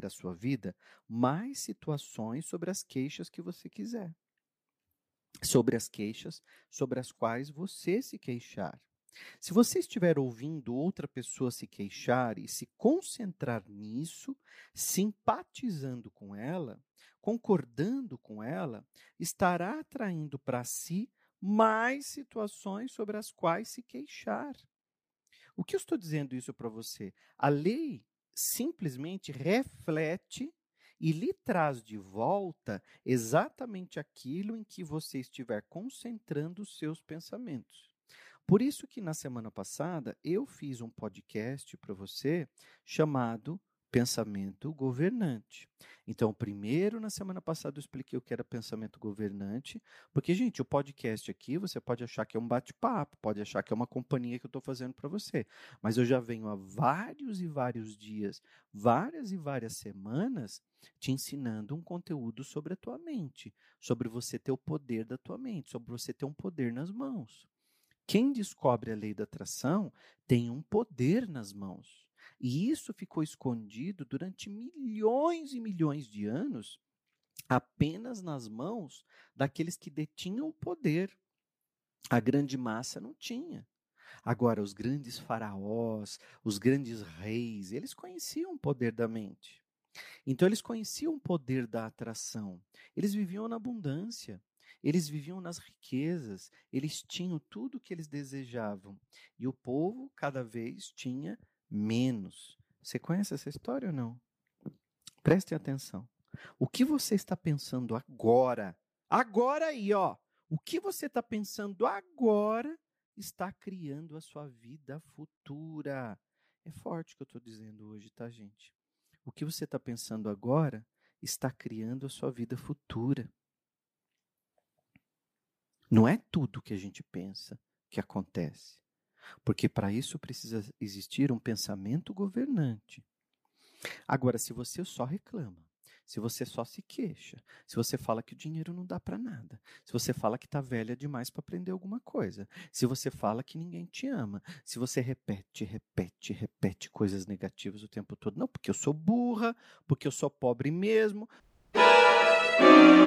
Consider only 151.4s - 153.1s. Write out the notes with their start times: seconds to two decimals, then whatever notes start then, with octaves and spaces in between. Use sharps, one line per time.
151.74 A#4 B4 D5 E5 G#5
152.19 E5
152.59 F#3 C4 C#4 D#4 C5 D5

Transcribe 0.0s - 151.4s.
à sua vida mais situações sobre as queixas que você quiser. Sobre as queixas sobre as quais você se queixar. Se você estiver ouvindo outra pessoa se queixar e se concentrar nisso, simpatizando com ela, concordando com ela, estará atraindo para si mais situações sobre as quais se queixar. O que eu estou dizendo isso para você? A lei simplesmente reflete e lhe traz de volta exatamente aquilo em que você estiver concentrando os seus pensamentos. Por isso que na semana passada eu fiz um podcast para você chamado pensamento governante. Então, primeiro, na semana passada, eu expliquei o que era pensamento governante, porque, gente, o podcast aqui você pode achar que é um bate-papo, pode achar que é uma companhia que eu estou fazendo para você, mas eu já venho há vários e vários dias, várias e várias semanas, te ensinando um conteúdo sobre a tua mente, sobre você ter o poder da tua mente, sobre você ter um poder nas mãos. Quem descobre a lei da atração tem um poder nas mãos. E isso ficou escondido durante milhões e milhões de anos apenas nas mãos daqueles que detinham o poder. A grande massa não tinha. Agora, os grandes faraós, os grandes reis, eles conheciam o poder da mente. Então, eles conheciam o poder da atração. Eles viviam na abundância. Eles viviam nas riquezas. Eles tinham tudo o que eles desejavam. E o povo, cada vez, tinha menos. Você conhece essa história ou não? Prestem atenção. O que você está pensando agora? Agora aí, ó. O que você está pensando agora está criando a sua vida futura. É forte o que eu estou dizendo hoje, tá, gente? O que você está pensando agora está criando a sua vida futura. Não é tudo que a gente pensa que acontece. Porque para isso precisa existir um pensamento governante. Agora, se você só reclama, se você só se queixa, se você fala que o dinheiro não dá para nada, se você fala que tá velha demais para aprender alguma coisa, se você fala que ninguém te ama, se você repete, repete, repete coisas negativas o tempo todo, não, porque eu sou burra, porque eu sou pobre mesmo,